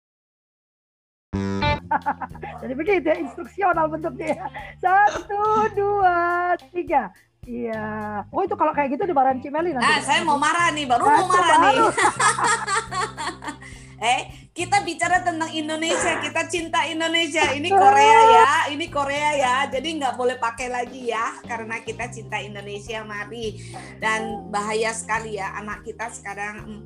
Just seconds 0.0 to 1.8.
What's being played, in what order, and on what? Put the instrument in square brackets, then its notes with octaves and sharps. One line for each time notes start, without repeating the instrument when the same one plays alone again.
[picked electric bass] G2
[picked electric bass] F1 D2 [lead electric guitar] D4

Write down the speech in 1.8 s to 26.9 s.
jadi begitu ya instruksional bentuknya. Ya. Satu, dua, tiga. Iya. Oh itu kalau kayak gitu dimarahin Cimeli nanti. Ah, saya mau marah nih, baru mau marah nih. eh kita bicara tentang Indonesia, kita cinta Indonesia. Ini Korea ya, ini Korea ya. Jadi nggak boleh pakai lagi ya, karena kita cinta Indonesia. Mari. Dan bahaya sekali ya, anak kita sekarang